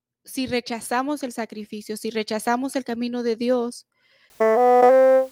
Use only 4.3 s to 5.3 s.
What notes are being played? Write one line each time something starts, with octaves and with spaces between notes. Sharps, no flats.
A3
B3
B3
C4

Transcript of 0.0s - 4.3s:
si rechazamos el sacrificio, si rechazamos el camino de Dios,